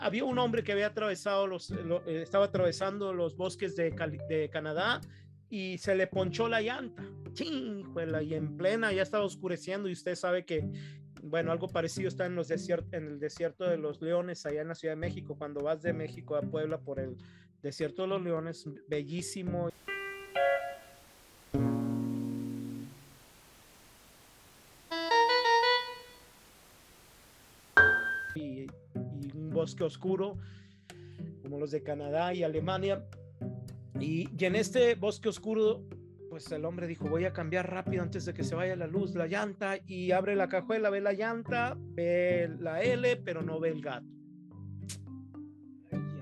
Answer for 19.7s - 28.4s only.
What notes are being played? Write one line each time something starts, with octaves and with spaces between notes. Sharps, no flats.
G4
C#5 E5 F5 G5
A#2 C#3
E4
A#4
B4
A#4
B4
G6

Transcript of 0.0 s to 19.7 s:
había un hombre que había atravesado los, eh, estaba atravesando los bosques de, de, Canadá y se le ponchó la llanta. Chinguela, y en plena ya estaba oscureciendo y usted sabe que, bueno, algo parecido está en, los en el desierto de los leones, allá en la Ciudad de México. Cuando vas de México a Puebla por el desierto de los leones, bellísimo